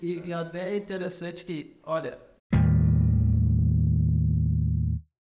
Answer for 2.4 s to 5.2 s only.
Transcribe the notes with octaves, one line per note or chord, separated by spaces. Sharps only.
D#2 A2 D#3 G3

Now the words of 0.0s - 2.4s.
E, e até é interessante que, olha,